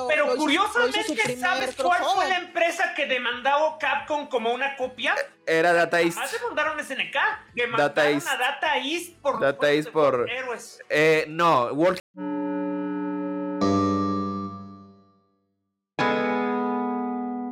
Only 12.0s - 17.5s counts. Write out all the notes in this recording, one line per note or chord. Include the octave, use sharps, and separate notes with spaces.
C#3 F#3 D4
G2
G#3 B3 A4 G#5